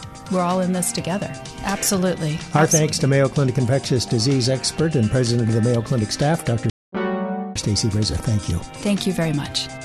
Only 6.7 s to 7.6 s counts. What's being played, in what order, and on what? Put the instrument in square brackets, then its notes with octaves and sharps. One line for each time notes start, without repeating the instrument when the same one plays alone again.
[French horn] F#3 [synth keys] G3 A3 F#4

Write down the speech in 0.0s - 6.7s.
we're all in this together. Absolutely. Our Absolutely. thanks to Mayo Clinic infectious disease expert and president of the Mayo Clinic staff, Dr.